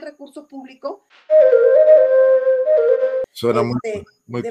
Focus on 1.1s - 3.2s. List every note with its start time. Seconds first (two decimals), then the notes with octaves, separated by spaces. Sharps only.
1.30 D#5
1.41 C5
1.52 A#4
1.63 C5
1.75 D#5
1.86 D#5
1.97 C5
2.65 D#5
2.77 A#4
2.88 C5
2.99 C5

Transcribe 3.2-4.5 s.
Suena muy, este, de